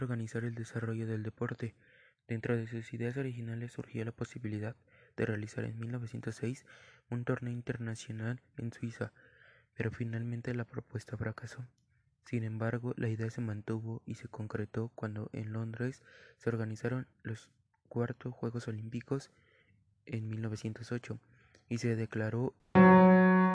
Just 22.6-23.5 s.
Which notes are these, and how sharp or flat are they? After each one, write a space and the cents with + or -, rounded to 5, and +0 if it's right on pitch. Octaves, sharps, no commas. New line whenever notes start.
F#3 +0 C5 +0